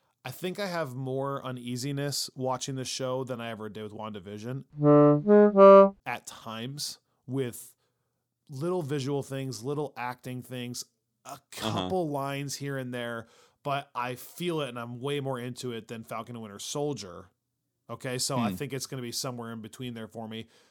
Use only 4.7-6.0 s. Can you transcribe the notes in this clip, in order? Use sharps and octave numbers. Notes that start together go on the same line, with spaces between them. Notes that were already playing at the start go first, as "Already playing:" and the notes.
D3
G#3
G3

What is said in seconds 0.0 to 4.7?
I think I have more uneasiness watching the show than I ever did with WandaVision